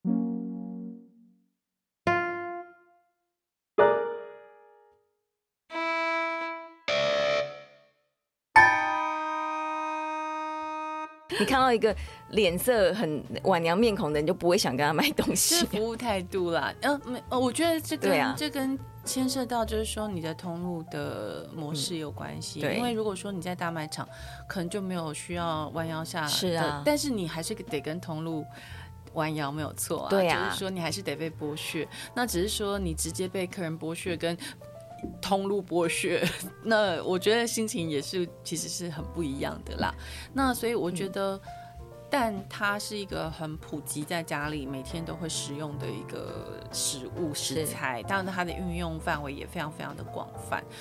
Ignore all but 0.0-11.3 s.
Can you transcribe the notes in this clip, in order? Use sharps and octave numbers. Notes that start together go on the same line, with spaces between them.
F#3 A#3 C#4
F4
G#4 A#4 D5 A#5 F#6
E4
D5 E5
D#4 G5 A5 B5 D#6 C#7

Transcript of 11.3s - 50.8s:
你看到一个脸色很晚娘面孔的人，你就不会想跟他买东西。是服务态度啦，嗯，没，我觉得这跟、啊、这跟牵涉到就是说你的通路的模式有关系。嗯、对，因为如果说你在大卖场，可能就没有需要弯腰下。是啊，但是你还是得跟通路弯腰，没有错啊。对啊，就是说你还是得被剥削。那只是说你直接被客人剥削跟。通路剥削，那我觉得心情也是其实是很不一样的啦。那所以我觉得，但它是一个很普及在家里每天都会食用的一个食物食材，当然它的运用范围也非常非常的广泛。